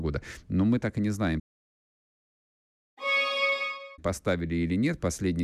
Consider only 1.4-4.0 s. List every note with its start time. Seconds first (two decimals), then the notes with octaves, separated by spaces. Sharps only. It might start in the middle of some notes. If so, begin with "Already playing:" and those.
3.02 C#5 C#6 D#6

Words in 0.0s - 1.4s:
года. Но мы так и не знаем,